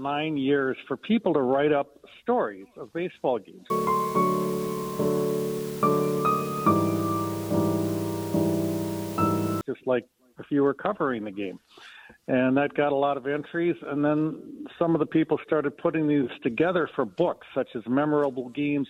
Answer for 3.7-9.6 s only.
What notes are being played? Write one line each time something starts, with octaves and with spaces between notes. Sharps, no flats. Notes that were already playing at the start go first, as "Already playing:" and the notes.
Already playing: D3 F#3 A3 C#6
C6
D3 F#3 A3 C#6
D3 F#3 A3
D3 F#3 A3 D6
D#6
G#2 E3 G3 D6
G#2 E3 G3
G#2 E3 G3
G#2 E3 G3 E6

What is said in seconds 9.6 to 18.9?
just like if you were covering the game. And that got a lot of entries. And then some of the people started putting these together for books, such as Memorable Games